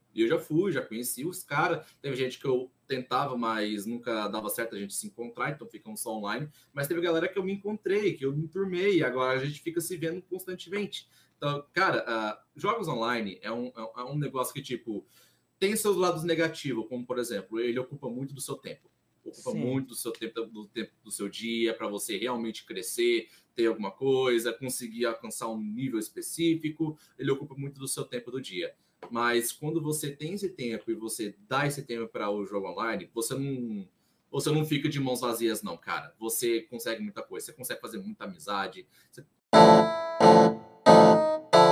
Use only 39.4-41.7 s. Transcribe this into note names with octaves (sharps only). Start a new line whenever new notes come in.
A1 G2 D3 F3 E4
A1 G2 D3 F3
A1 G2 D3 F3 D#4
D3 F3 E4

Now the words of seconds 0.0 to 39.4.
E eu já fui, já conheci os caras. Teve gente que eu tentava, mas nunca dava certo a gente se encontrar, então ficam só online. Mas teve galera que eu me encontrei, que eu me enturmei, e agora a gente fica se vendo constantemente. Então, cara, ah, jogos online é um, é um negócio que, tipo, tem seus lados negativos, como, por exemplo, ele ocupa muito do seu tempo. ocupa Sim. muito do seu tempo, do tempo do seu dia para você realmente crescer, ter alguma coisa, conseguir alcançar um nível específico, ele ocupa muito do seu tempo do dia. Mas quando você tem esse tempo e você dá esse tempo para o jogo online, você não você não fica de mãos vazias não, cara. Você consegue muita coisa, você consegue fazer muita amizade, você,